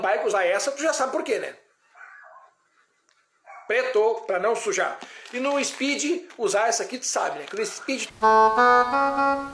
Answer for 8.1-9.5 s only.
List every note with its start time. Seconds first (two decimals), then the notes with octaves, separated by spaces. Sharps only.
8.22 A3
8.57 B3
8.92 C#4
9.17 C#4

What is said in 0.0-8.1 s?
bike usar essa, tu já sabe por quê, né? Preto, para não sujar. E no speed, usar essa aqui, tu sabe, né? Que no speed